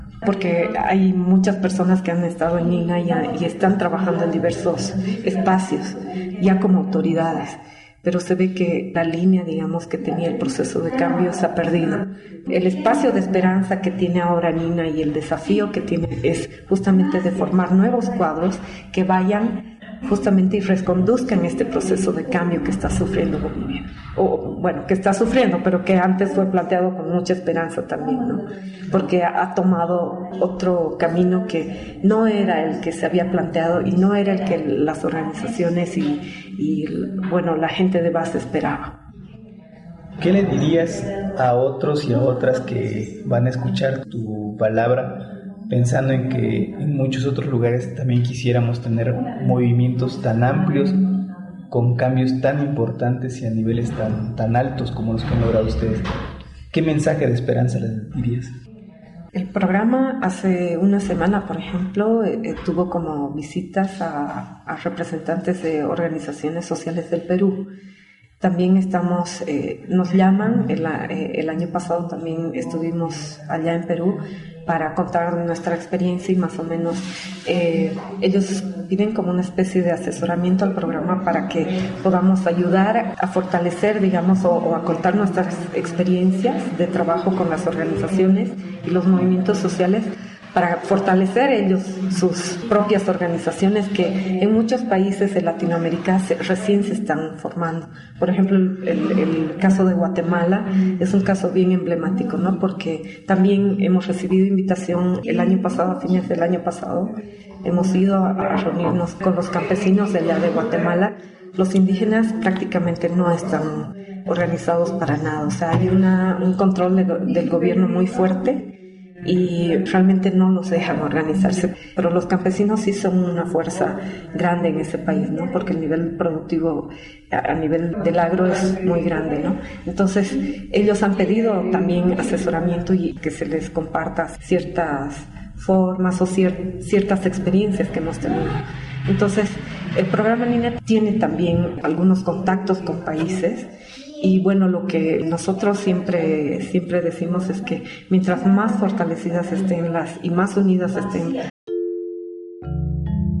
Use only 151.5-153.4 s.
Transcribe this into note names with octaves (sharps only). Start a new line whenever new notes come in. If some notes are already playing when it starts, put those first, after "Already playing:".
F4 A4
D2 C#3 E3
F2 E3 G3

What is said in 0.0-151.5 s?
porque hay muchas personas que han estado en INA y, están trabajando en diversos espacios, ya como autoridades, pero se ve que la línea, digamos, que tenía el proceso de cambio se ha perdido. El espacio de esperanza que tiene ahora Nina y el desafío que tiene es justamente de formar nuevos cuadros que vayan justamente y reconduzcan este proceso de cambio que está sufriendo Bolivia. O bueno, que está sufriendo, pero que antes fue planteado con mucha esperanza también, ¿no? Porque ha, tomado otro camino que no era el que se había planteado y no era el que las organizaciones y, y bueno, la gente de base esperaba. ¿Qué le dirías a otros y a otras que van a escuchar tu palabra pensando en que en muchos otros lugares también quisiéramos tener movimientos tan amplios, con cambios tan importantes y a niveles tan, tan altos como los que han logrado ustedes. ¿Qué mensaje de esperanza les dirías? El programa hace una semana, por ejemplo, eh, eh, tuvo como visitas a, representantes de organizaciones sociales del Perú. También estamos, eh, nos llaman, el, el, año pasado también estuvimos allá en Perú para contar nuestra experiencia y más o menos eh, ellos piden como una especie de asesoramiento al programa para que podamos ayudar a fortalecer, digamos, o a contar nuestras experiencias de trabajo con las organizaciones y los movimientos sociales para fortalecer ellos sus propias organizaciones que en muchos países de Latinoamérica recién se están formando. Por ejemplo, el, caso de Guatemala es un caso bien emblemático, ¿no? Porque también hemos recibido invitación el año pasado, a fines del año pasado, hemos ido a, reunirnos con los campesinos de allá de Guatemala. Los indígenas prácticamente no están organizados para nada, o sea, hay una, un control del gobierno muy fuerte y realmente no los dejan organizarse. Pero los campesinos sí son una fuerza grande en ese país, ¿no? Porque el nivel productivo a nivel del agro es muy grande, ¿no? Entonces, ellos han pedido también asesoramiento y que se les comparta ciertas formas o ciertas experiencias que hemos tenido. Entonces, el programa NINET tiene también algunos contactos con países y bueno, lo que nosotros siempre, siempre decimos es que mientras más fortalecidas estén las y más unidas estén